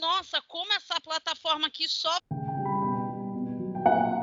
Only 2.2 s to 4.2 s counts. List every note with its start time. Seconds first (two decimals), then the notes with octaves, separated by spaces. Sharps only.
2.31 C#3 G5
2.48 G5
2.57 G3
2.65 B5
2.82 B2 G5
3.08 G3
3.34 B2
3.59 F#3
3.75 G5
3.86 A#2 F#5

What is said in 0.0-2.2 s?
nossa, como essa plataforma aqui só